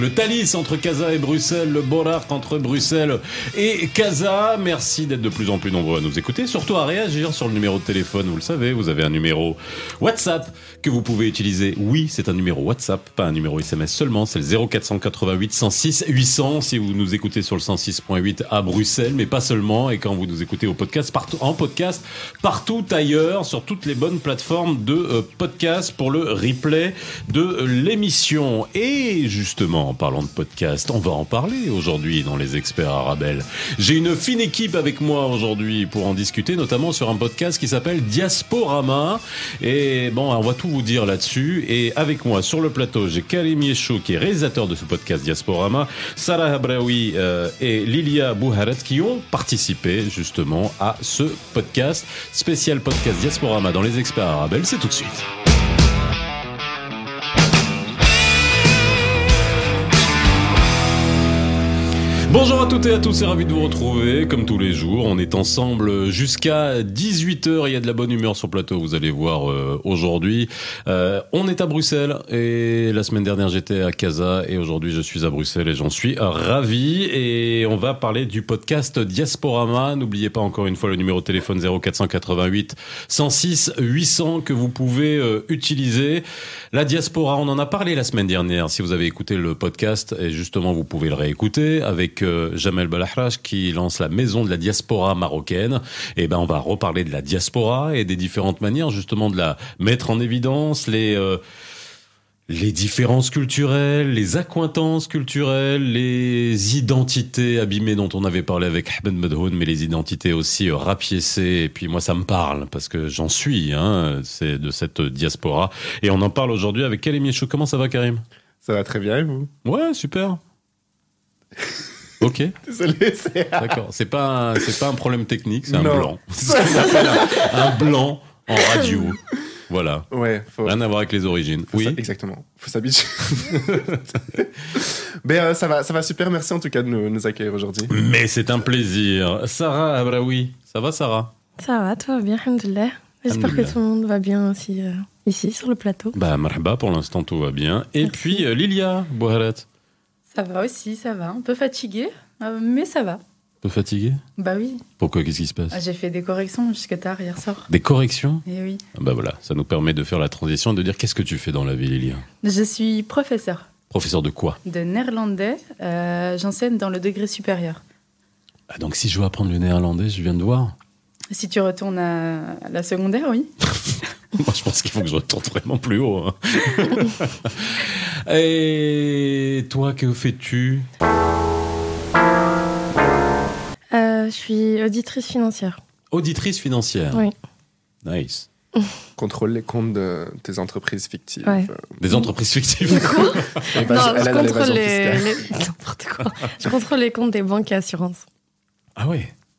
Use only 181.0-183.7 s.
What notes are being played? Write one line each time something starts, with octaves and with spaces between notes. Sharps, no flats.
E2 A3
E3 F3 A#3 E4
C#2 D3 D4 D#4 F4